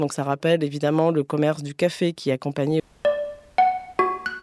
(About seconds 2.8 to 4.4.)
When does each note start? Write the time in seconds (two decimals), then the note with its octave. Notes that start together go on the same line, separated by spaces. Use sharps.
3.05 D5
3.58 F#5
3.99 F#4
4.26 F#6